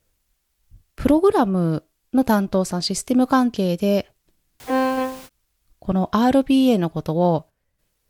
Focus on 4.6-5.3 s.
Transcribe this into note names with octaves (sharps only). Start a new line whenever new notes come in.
C4